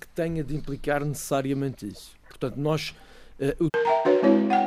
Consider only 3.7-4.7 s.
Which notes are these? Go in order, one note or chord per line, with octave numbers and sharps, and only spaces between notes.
A#4
E5 G5 A#5
D4 F#4 B4 C#5
G#3 C4 E4 C#5
F#5 G5